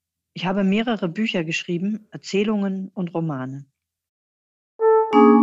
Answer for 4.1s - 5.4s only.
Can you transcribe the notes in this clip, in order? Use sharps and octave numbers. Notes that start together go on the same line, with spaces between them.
A4
A#3 C#4 D4 G#4